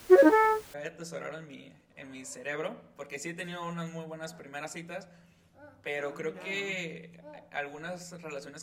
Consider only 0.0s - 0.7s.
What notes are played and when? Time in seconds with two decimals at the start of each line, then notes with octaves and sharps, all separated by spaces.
0.09 F#4
0.16 C#5
0.23 D#4
0.30 A4